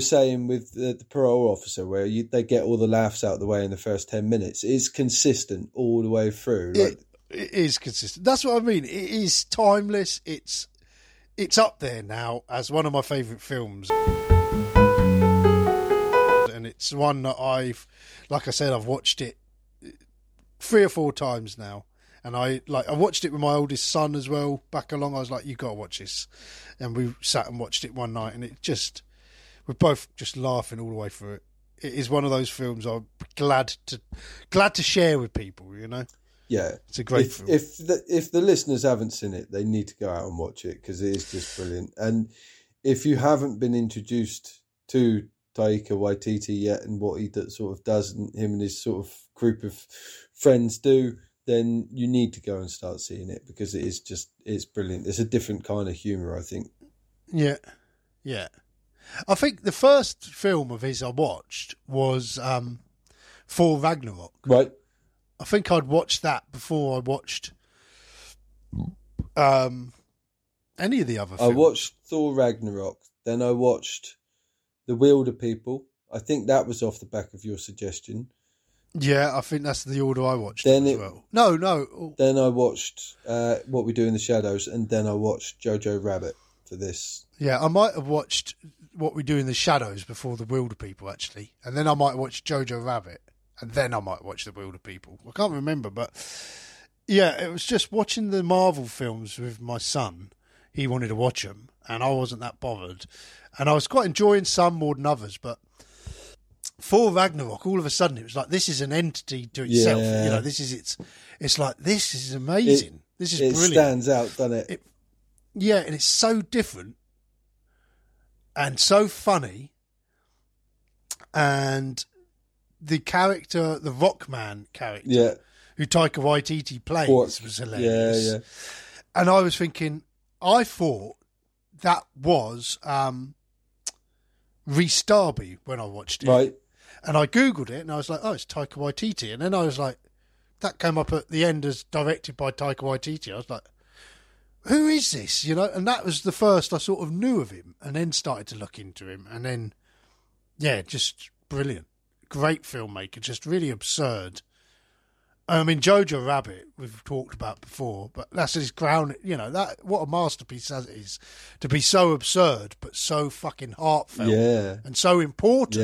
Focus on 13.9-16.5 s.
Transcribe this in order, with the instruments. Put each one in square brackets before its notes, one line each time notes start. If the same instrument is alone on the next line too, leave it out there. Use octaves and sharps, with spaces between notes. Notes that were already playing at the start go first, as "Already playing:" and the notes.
Already playing: [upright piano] A4
[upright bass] F2
[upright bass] F2 [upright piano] A4
[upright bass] G#2
[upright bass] G#2 [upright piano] B4
[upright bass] F#2
[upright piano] A4
G#4
F#4
G#4
B4
B4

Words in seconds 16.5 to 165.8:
and it's one that I've, like I said, I've watched it three or four times now. And I like I watched it with my oldest son as well back along. I was like, "You got to watch this," and we sat and watched it one night, and it just we're both just laughing all the way through it. It is one of those films I'm glad to glad to share with people. You know, yeah, it's a great if, film. if the if the listeners haven't seen it, they need to go out and watch it because it is just brilliant. And if you haven't been introduced to Taika Waititi yet and what he sort of does, and him and his sort of group of friends do, then you need to go and start seeing it because it is just it's brilliant. It's a different kind of humor, I think. Yeah, yeah. I think the first film of his I watched was um, Thor Ragnarok. Right? I think I'd watched that before I watched um, any of the other I watched Thor Ragnarok, then I watched The Wilder People. I think that was off the back of your suggestion. Yeah, I think that's the order I watched Then it as well. No, no. Then I watched uh, What We Do in the Shadows, and then I watched Jojo Rabbit for this. Yeah, I might have watched What We Do in the Shadows before The Wilder People, actually. And then I might watch Jojo Rabbit. And then I might watch The Wilder People. I can't remember, but yeah, it was just watching the Marvel films with my son. He wanted to watch them, and I wasn't that bothered. And I was quite enjoying some more than others, but Thor Ragnarok, all of a sudden it was like this is an entity to itself. Yeah. You know, this is its. It's like this is amazing. this is brilliant. It brilliant. stands out, doesn't it? It- Yeah, and it's so different and so funny. And the character, the Rockman character, yeah. who Taika Waititi plays, Korg. was Yeah, hilarious. yeah. And I was thinking, I thought that was um, Rhys Darby when I watched it. Right. And I Googled it and I was like, oh, it's Taika Waititi. And then I was like, that came up at the end as directed by Taika Waititi. I was like, who is this? You know, and that was the first I sort of knew of him and then started to look into him. And then, yeah, just brilliant. Great filmmaker, just really absurd. I mean, Jojo Rabbit, we've talked about before, but that's his ground. You know, that what a masterpiece that is to be so absurd, but so fucking heartfelt Yeah. and so important